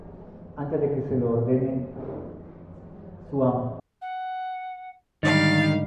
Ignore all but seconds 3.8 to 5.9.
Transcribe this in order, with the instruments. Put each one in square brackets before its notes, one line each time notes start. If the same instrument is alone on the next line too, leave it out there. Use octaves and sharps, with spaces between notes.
[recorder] F#5
[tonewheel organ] G#2 D3 D#4 [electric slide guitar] D#3 [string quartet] G3 F5 [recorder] A6